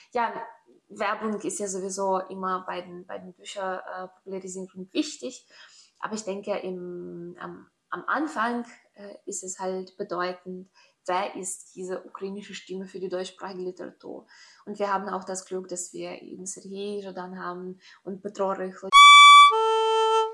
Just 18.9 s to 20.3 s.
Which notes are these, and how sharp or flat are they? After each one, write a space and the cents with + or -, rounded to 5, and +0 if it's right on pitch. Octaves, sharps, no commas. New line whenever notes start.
D6 -30
A4 +15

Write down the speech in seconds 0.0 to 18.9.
Ja, Werbung ist ja sowieso immer bei den, bei den Bücherpopularisierung äh, wichtig. Aber ich denke, im, am, am Anfang äh, ist es halt bedeutend, wer ist diese ukrainische Stimme für die deutschsprachige Literatur. Und wir haben auch das Glück, dass wir eben Sergei Jodan haben und Petro Röchler,